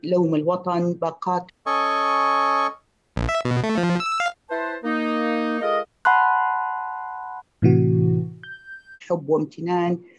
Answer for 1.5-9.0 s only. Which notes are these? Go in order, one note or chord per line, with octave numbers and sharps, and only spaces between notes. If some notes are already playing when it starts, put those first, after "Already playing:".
C#4 A4 D#5 G#5 C#6
A#1
E5
B2
A3
F3
E6
F5
E4 B4 C5 A5
A#3 D#4
G#3 F4 A4 A#4 D#5
F#5 A5 B5 C6 F#6
A2 C3 E3 F#4
G6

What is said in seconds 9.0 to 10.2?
حب وامتنان